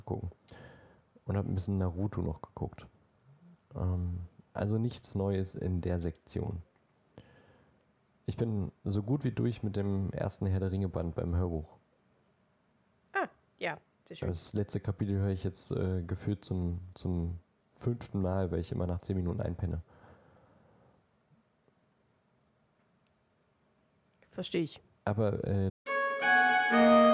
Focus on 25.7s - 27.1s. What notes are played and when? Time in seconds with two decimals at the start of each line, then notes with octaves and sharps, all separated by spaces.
25.87 C#5
26.21 F#5 G#5
26.69 A#3 D#5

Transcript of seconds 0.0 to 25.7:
gucken. Und habe ein bisschen Naruto noch geguckt. Ähm, also nichts Neues in der Sektion. Ich bin so gut wie durch mit dem ersten Herr der Ringe Band beim Hörbuch. Ah, ja, sehr schön. Das letzte Kapitel höre ich jetzt äh, gefühlt zum, zum fünften Mal, weil ich immer nach zehn Minuten einpenne. Verstehe ich. Aber äh,